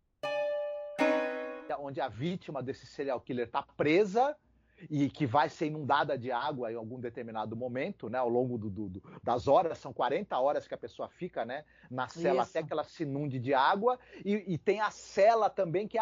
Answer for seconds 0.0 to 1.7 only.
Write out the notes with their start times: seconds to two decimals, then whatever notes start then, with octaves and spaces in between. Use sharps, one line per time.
0.23 D5 G#5
0.99 C4 C#4 D#4 B4 C#5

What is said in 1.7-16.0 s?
a, onde a vítima desse serial killer está presa e que vai ser inundada de água em algum determinado momento, né, ao longo do, do, das horas, são 40 horas que a pessoa fica né, na cela Isso. até que ela se inunde de água, e, e tem a cela também, que é